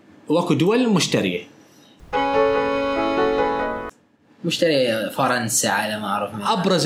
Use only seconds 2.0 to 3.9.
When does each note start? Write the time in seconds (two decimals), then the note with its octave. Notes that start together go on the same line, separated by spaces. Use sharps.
2.13 C#4 G#4 B4
2.33 A4 C#5
2.54 G#4 B4
2.96 E4 G#4
3.17 F#4 A4
3.38 G#4 B4
3.59 B4 D#5